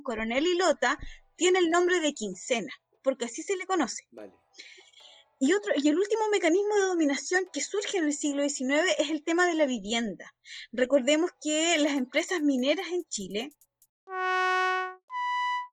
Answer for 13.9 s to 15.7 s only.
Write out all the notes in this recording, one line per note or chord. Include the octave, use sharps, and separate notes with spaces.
F#4
B5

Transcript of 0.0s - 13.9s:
Coronel y Lota, tiene el nombre de quincena, porque así se le conoce. Y, otro, y el último mecanismo de dominación que surge en el siglo XIX es el tema de la vivienda. Recordemos que las empresas mineras en Chile,